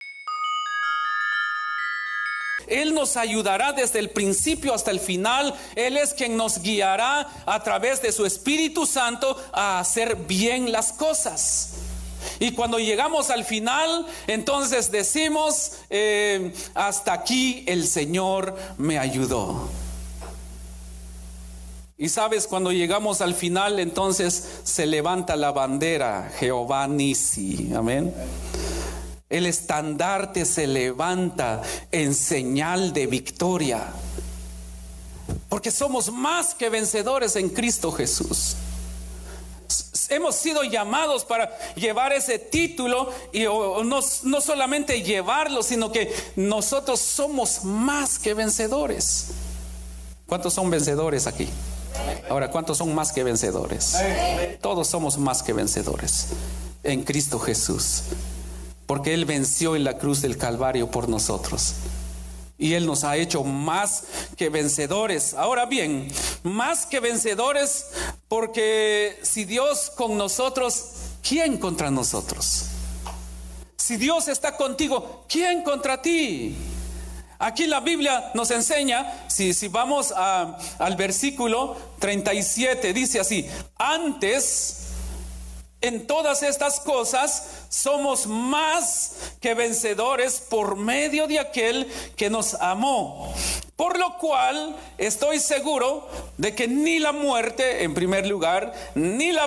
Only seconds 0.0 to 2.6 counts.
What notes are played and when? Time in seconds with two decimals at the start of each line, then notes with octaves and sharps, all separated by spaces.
0.01 C#7
0.28 D#6
0.44 F#7
0.66 G#6
0.83 F6
1.05 A6
1.21 A6
1.32 F6
1.78 B6
2.06 G#6
2.26 C#7
2.41 G#6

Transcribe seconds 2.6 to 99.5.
Él nos ayudará desde el principio hasta el final. Él es quien nos guiará a través de su Espíritu Santo a hacer bien las cosas. Y cuando llegamos al final, entonces decimos, eh, hasta aquí el Señor me ayudó. Y sabes, cuando llegamos al final, entonces se levanta la bandera, Jehová Nisi, amén. El estandarte se levanta en señal de victoria. Porque somos más que vencedores en Cristo Jesús. Hemos sido llamados para llevar ese título y no, no solamente llevarlo, sino que nosotros somos más que vencedores. ¿Cuántos son vencedores aquí? Ahora, ¿cuántos son más que vencedores? Todos somos más que vencedores en Cristo Jesús. Porque Él venció en la cruz del Calvario por nosotros. Y Él nos ha hecho más que vencedores. Ahora bien, más que vencedores porque si Dios con nosotros, ¿quién contra nosotros? Si Dios está contigo, ¿quién contra ti? Aquí la Biblia nos enseña, si, si vamos al versículo 37, dice así, antes en todas estas cosas somos más que vencedores por medio de aquel que nos amó. Por lo cual estoy seguro de que ni la muerte, en primer lugar, ni la